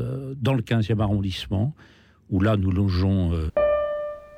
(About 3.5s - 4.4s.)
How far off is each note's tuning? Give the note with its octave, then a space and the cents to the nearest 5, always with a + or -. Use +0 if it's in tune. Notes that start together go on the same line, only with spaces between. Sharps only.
D5 +15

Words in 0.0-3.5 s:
dans le 15e arrondissement, où là nous logeons